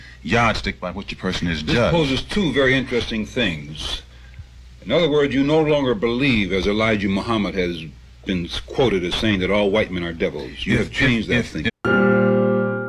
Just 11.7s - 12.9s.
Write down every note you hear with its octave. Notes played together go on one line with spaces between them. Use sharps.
A#2 G3 C4 F6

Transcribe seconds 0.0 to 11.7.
yardstick by which a person is This judged. poses two very interesting things. In other words, you no longer believe, as Elijah Muhammad has been quoted as saying, that all white men are devils. You if, have changed if, that if, thinking.